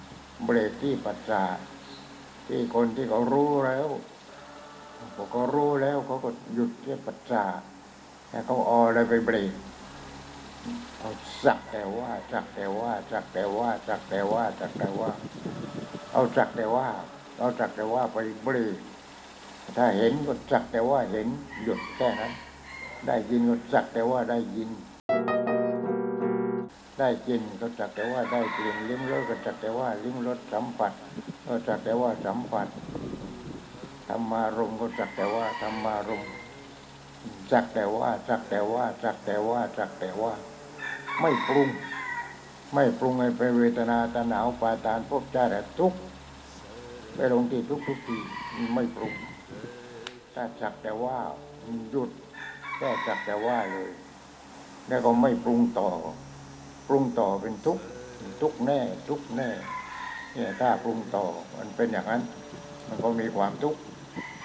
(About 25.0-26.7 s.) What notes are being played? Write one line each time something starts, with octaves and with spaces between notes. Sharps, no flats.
B2 G3 A#3 E5
D#5
B2 G3 A#3 D#5
B2 G3 A#3
B2 G3 A#3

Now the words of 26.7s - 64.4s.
ได้กินก็สักแต่ว่าได้กลิ่นลิ้มรสก็สักแต่ว่าลิ้มรสสัมผัสก็สักแต่ว่าสัมผัสธรรมารมก็สักแต่ว่าธรรมารมณ์สักแต่ว่าสักแต่ว่าสักแต่ว่าสักแต่ว่าไม่ปรุงไม่ปรุงให้เป็นเวทนาตาหนาวปาทานพบชาติทุกไปลงที่ทุกทุกทีไม่ปรุงถ้าสักแต่ว่าหยุดแค่สักแต่ว่าเลยแล้วก็ไม่ปรุงต่อปรุงต่อเป็นทุกทุกแน่ทุกแน่เนี่ยถ้าปรุงต่อมันเป็นอย่างนั้นมันก็มีความทุกข์